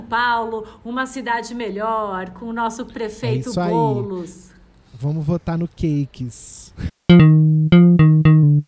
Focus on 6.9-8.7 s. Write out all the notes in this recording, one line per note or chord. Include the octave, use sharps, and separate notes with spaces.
F3
D#3
F3
D#3
D#3
D3